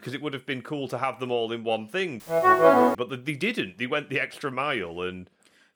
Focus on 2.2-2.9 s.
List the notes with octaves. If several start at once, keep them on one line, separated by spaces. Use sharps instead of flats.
E3
A2 F#4
E3
C#4
A2 B3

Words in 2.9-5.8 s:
But they didn't. They went the extra mile, and